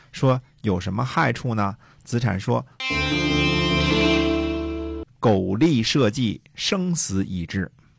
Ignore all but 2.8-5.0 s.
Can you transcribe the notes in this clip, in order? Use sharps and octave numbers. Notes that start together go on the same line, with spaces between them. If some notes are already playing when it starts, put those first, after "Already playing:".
Already playing: C4
D2
D3 F3
D2
D3 F3
D2
C4
D3 A3 D4 E4
C4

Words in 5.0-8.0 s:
：“苟利社稷，生死以至。”